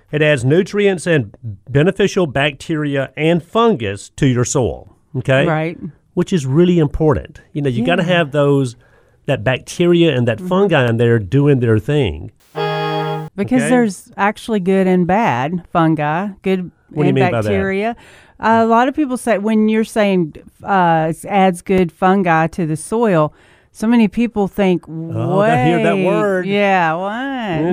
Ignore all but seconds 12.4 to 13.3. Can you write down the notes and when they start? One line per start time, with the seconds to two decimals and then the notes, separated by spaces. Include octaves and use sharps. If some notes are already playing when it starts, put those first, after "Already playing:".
12.57 D#3 G#4